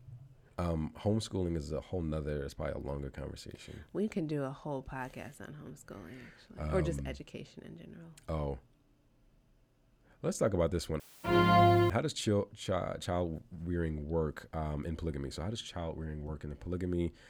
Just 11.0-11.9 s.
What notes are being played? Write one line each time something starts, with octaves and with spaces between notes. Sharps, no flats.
G#1 G#2 F3 F4